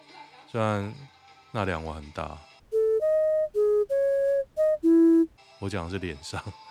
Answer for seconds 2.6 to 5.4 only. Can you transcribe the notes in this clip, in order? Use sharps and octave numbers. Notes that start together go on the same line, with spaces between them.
A4
D#5
G#4
C#5
D#5
E4